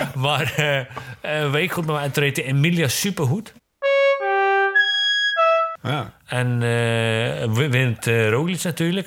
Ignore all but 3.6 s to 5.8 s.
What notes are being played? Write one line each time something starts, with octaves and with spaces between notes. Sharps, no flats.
C#5
G4
G#6
E5